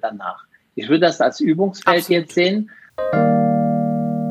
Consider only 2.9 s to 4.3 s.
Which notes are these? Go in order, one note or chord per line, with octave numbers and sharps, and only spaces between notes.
C5 D#5
D#3 G3 A#3 D5 F5